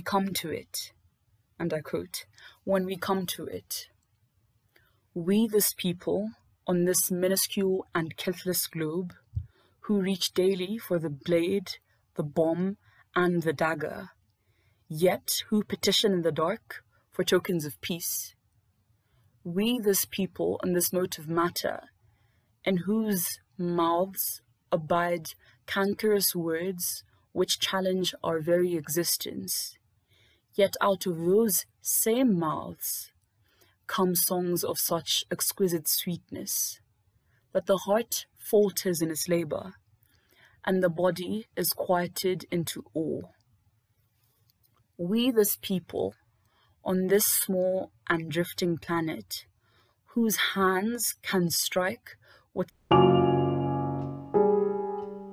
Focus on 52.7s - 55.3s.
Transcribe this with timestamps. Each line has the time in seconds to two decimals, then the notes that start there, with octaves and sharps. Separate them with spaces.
52.91 F#1 F#3 F4 G#5 D6 F7
54.34 G3 G#4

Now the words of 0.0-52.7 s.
come to it, and I quote, when we come to it, we this people on this minuscule and kiltless globe, who reach daily for the blade, the bomb, and the dagger, yet who petition in the dark for tokens of peace. We this people on this motive matter, in whose mouths abide cankerous words which challenge our very existence Yet out of those same mouths come songs of such exquisite sweetness that the heart falters in its labor and the body is quieted into awe. We, this people, on this small and drifting planet, whose hands can strike with